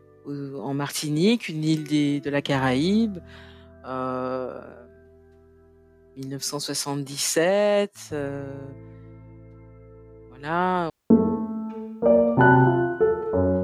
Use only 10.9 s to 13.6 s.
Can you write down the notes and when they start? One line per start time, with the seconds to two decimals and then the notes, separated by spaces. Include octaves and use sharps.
11.10 A3
12.02 A#3 D5
12.37 C3 F#4 A5 B5 F#6
12.66 F4
13.01 A4
13.33 F#2